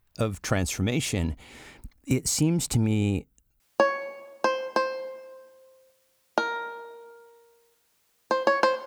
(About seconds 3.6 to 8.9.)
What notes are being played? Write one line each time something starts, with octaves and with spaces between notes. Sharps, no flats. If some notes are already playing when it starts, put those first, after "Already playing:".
C#5
C5
C5
A#4
C5
C#5
C5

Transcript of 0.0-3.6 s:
of transformation, it seems to me,